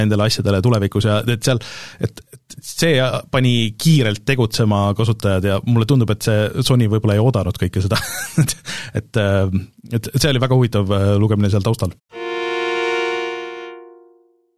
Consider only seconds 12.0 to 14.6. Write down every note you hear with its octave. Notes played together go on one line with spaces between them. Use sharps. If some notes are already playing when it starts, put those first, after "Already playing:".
F4 F#4 A#4